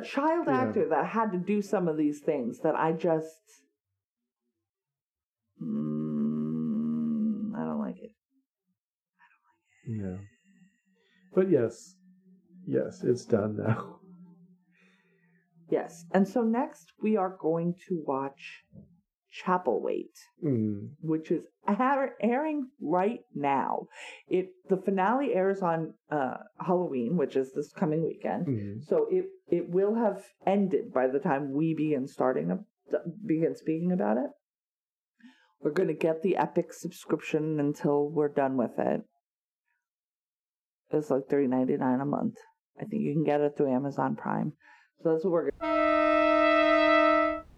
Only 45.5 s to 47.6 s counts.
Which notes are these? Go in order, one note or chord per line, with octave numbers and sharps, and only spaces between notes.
D#4 E5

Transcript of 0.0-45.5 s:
child Yeah. actor that had to do some of these things that I just. Mm, I don't like it. yeah, but yes, yes, it's done now. Yes. And so next we are going to watch Chapelwaite, Mm. which is air- airing right now. It the finale airs on uh, Halloween, which is this coming weekend. Mm. So it it will have ended by the time we begin starting up begin speaking about it. We're going to get the Epic subscription until we're done with it. It's like three ninety nine a month. I think you can get it through Amazon Prime. So that's what we're